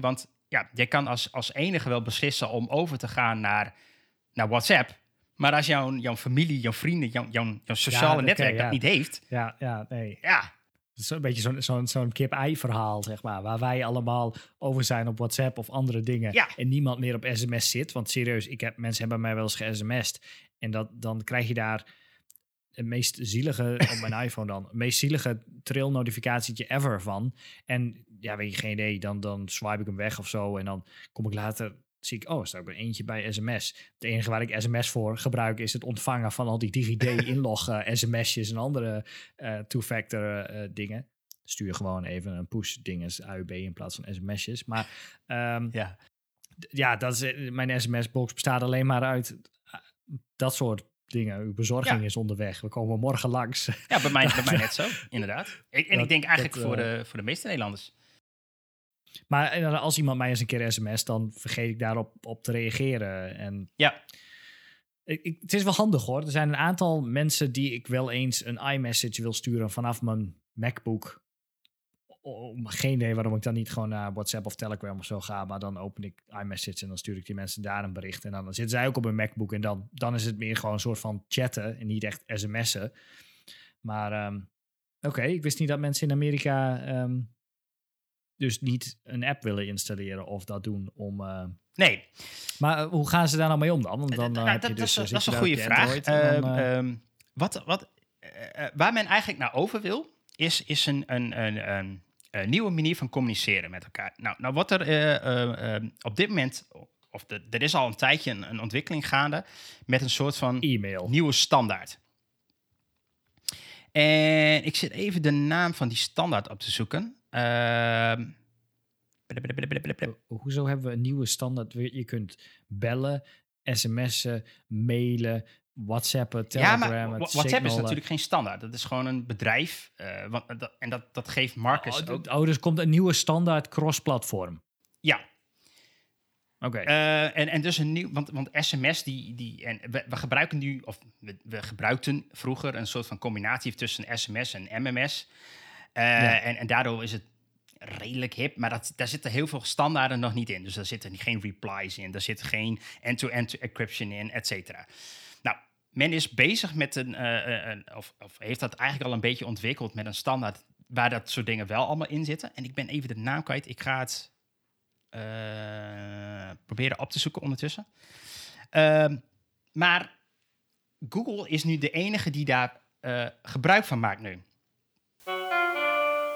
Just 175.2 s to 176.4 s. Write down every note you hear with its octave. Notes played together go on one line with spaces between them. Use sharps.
F#3
F4
D4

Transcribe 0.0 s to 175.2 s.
Want ja, je kan als, als enige wel beslissen om over te gaan naar, naar WhatsApp. Maar als jouw, jouw familie, jouw vrienden, jouw, jouw, jouw sociale ja, netwerk dat niet heeft. Ja, ja, nee. Ja. Het is een beetje zo'n zo'n zo'n kip-ei verhaal, zeg maar. Waar wij allemaal over zijn op WhatsApp of andere dingen. Ja. En niemand meer op sms zit. Want serieus, ik heb, mensen hebben mij wel eens ge-sms'd. En dat, dan krijg je daar het meest zielige, op mijn iPhone dan, het meest zielige trail-notificatietje ever van. En ja, weet je, geen idee, dan, dan swipe ik hem weg of zo. En dan kom ik later, zie ik, oh, staat er eentje bij sms. Het enige waar ik sms voor gebruik is het ontvangen van al die DigiD-inlog sms'jes en andere uh, two-factor uh, dingen. Stuur gewoon even een push-dinges AUB in plaats van sms'jes. Maar um, ja. ja, dat is, mijn sms-box bestaat alleen maar uit dat soort dingen. Uw bezorging is onderweg. We komen morgen langs. Ja, bij mij, bij mij net zo, inderdaad. Ik, en ik denk eigenlijk voor, de, voor de meeste Nederlanders. Maar eh, als iemand mij eens een keer sms, dan vergeet ik daarop op te reageren. En ja. Ik, het is wel handig hoor. Er zijn een aantal mensen die ik wel eens een iMessage wil sturen vanaf mijn MacBook om geen idee waarom ik dan niet gewoon naar WhatsApp of Telegram of zo ga. Maar dan open ik iMessage en dan stuur ik die mensen daar een bericht. En dan, zitten zij ook op een MacBook. En dan, dan is het meer gewoon een soort van chatten en niet echt sms'en. Maar ehm, oké, ik wist niet dat mensen in Amerika ehm, dus niet een app willen installeren of dat doen om... Uh... nee. Maar eh, hoe gaan ze daar nou mee om dan? Want dan nou, heb je dus, dat, dat is een goede vraag. Ehm, wat, wat, waar men eigenlijk naar over wil, is, is een, een, een, een uh, nieuwe manier van communiceren met elkaar. Nou, nou wat er uh, uh, op dit moment, of de, er is al een tijdje een, een, ontwikkeling gaande met een soort van e-mail. nieuwe standaard. En ik zit even de naam van die standaard op te zoeken. Ehm, hoezo hebben we een nieuwe standaard? Je kunt bellen, sms'en, mailen, WhatsApp, Telegram. Ja, maar WhatsApp is natuurlijk geen standaard. Dat is gewoon een bedrijf. Uh, want, en dat, dat geeft Marcus oh, ook. Oh, dus komt een nieuwe standaard cross-platform. Ja. Oké. Uh, en, en dus een nieuw, want, want SMS die, die en we, we gebruiken nu, of we, we, gebruikten vroeger een soort van combinatie tussen SMS en MMS. Uh, ja. en, en daardoor is het redelijk hip, maar dat, daar zitten heel veel standaarden nog niet in. Dus daar zitten geen replies in, daar zit geen end-to-end -end encryption in, et cetera men is bezig met een, uh, uh, of, of, heeft dat eigenlijk al een beetje ontwikkeld met een standaard waar dat soort dingen wel allemaal in zitten. En ik ben even de naam kwijt. Ik ga het uh, proberen op te zoeken ondertussen. Ehm, maar Google is nu de enige die daar gebruik van maakt nu.